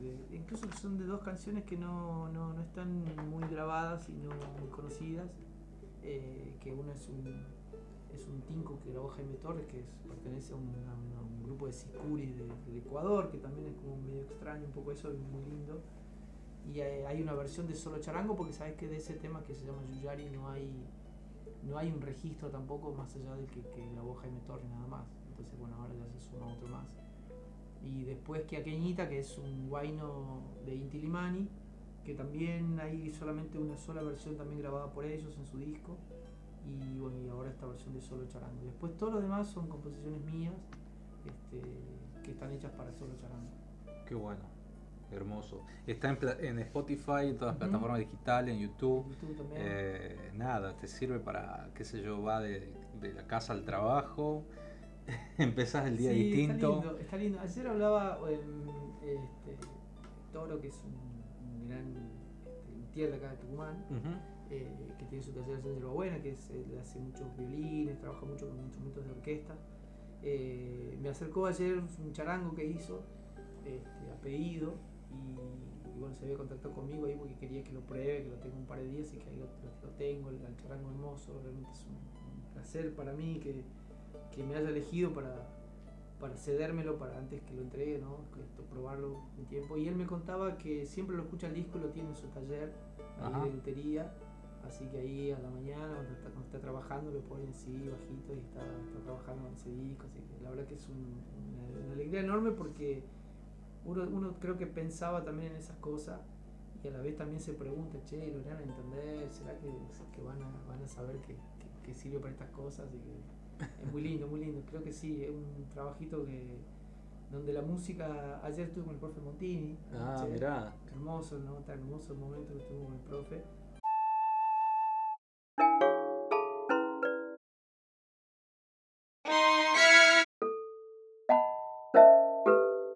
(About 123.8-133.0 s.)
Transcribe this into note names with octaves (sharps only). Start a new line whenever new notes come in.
A5
D4 E4 A#4 E5 G#5
F#4 G#4 C#5 F5 C#6
G#4 A4 E5 F5 A5 B5
C#4 E4 B4 A#5 C6
B4 D5
D#4 C6
E4 F6 G#6 B6 C#7
A4
D#5 F#5 A5 B5
C#4 A#4 C5 D#5 E5 A5
G4 A4 B4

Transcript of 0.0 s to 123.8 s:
incluso son de dos canciones que no, no, no están muy grabadas y no muy conocidas, eh, que una es un es un tinco que grabó Jaime Torres, que es- pertenece a un, a un- grupo de sicuris de- Ecuador, que también es como medio extraño, un poco eso, es muy lindo. Y hay, hay una versión de solo charango, porque sabes que de ese tema que se llama Yuyari no hay no hay un registro tampoco más allá del que, grabó Jaime Torres nada más. Entonces, bueno, ahora ya se suma otro más. Y después que Aqueñita, que es un guayno de Inti Limani, que también hay solamente una sola versión también grabada por ellos en su disco. Y bueno, y ahora esta versión de solo charango. Después todo lo demás son composiciones mías este, que están hechas para solo charango. Qué bueno, hermoso. Está en, Spotify, en todas las plataformas digitales, en YouTube. YouTube también. Eh, nada, te sirve para, qué sé yo, va de, de la casa al trabajo, empezás el día Sí, distinto. Está lindo, está lindo. Ayer hablaba em, este, Toro, que es un, un gran este, de acá de Tucumán, eh, que tiene su taller en Yerbabuena, que es, él hace muchos violines, trabaja mucho con instrumentos de orquesta. Eh, me acercó ayer un charango que hizo este, a pedido y, y bueno, se había contactado conmigo ahí porque quería que lo pruebe, que lo tenga un par de días y que ahí lo, lo- lo tengo, el, el charango hermoso, realmente es un, un placer para mí que, que me haya elegido para, para cedérmelo para antes que lo entregue, ¿no? Esto, probarlo un tiempo. Y él me contaba que siempre lo escucha el disco y lo tiene en su taller ahí de lutería Así que ahí a la mañana, cuando está, cuando está trabajando, lo pone así bajito y está, está trabajando en ese disco. Así que la verdad que es un- una, una alegría enorme porque uno, uno creo que pensaba también en esas cosas y a la vez también se pregunta, che, ¿lo irán a entender? ¿Será que, que van, a, van a saber que, que- que sirve para estas cosas? Así que es muy lindo, muy lindo. Creo que sí, es un trabajito que donde la música, ayer estuve con el profe Montini. Ah, mirá. Hermoso, ¿no? Tan hermoso el momento que estuve con el profe.